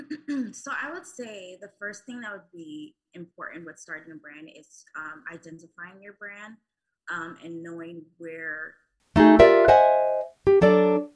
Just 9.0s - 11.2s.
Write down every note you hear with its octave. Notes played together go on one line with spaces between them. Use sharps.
A3 D#4 F#4 G#4
F4 G4 A#4 D5 E5
C5 D#5 E5 F#5 G#5
G4
F#3 D4 A4 D5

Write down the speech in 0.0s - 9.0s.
so I would say the first thing that would be important with starting a brand is um, identifying your brand um, and knowing where